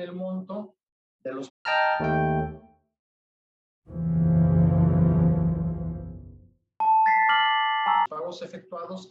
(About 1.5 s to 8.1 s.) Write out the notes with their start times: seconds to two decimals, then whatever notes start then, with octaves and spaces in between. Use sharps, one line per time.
1.65 D#5 G5 A5 A#5 F6
2.00 D#2 A3 G5
3.89 F#1 B1 E2 E3 F3
6.80 A5
7.06 A6 B6 C7
7.29 D6 F6 F#7
7.86 G#5 A#5 C#6 E6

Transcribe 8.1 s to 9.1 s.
pagos efectuados